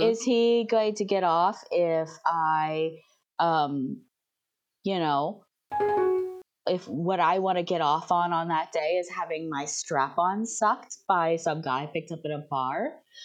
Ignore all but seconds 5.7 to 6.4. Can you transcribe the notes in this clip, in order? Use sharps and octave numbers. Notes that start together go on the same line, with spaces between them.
G#5
G#4
G#5
F#4